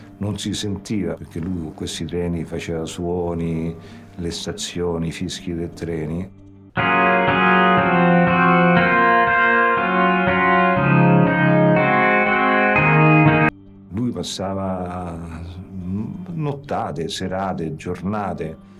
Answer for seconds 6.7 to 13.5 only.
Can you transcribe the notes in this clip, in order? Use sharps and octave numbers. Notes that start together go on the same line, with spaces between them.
F#3 A#3 C#4 F4 G#4
F#3 A#3 C#4 F4 G#4
F3 C4 F#4
F3 C4 F#4
A#3 F4 C5
A#3 F4 C5
F#3 C#4 F4
F#3 C#4 F4
C#3 F3 G#3 D#4
C#3 F3 G#3 D#4
G#3 C4 F#4
G#3 C4 F#4
D#3 A#3 D#4 G#4
D#3 A#3 D#4 G#4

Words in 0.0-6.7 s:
non si sentiva perché lui con questi treni faceva suoni, le stazioni, i fischi dei treni.